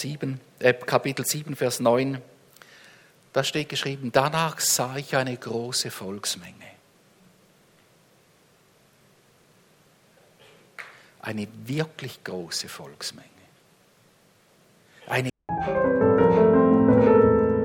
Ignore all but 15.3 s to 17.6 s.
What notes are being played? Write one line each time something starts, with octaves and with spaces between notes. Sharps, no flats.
E3 G#5
G5
G3 C#5
C5
C4 B4
G2 A4
F3 A#4
A3
C4
A2
B2 B4
A#4
G#3 A4
A#4
E2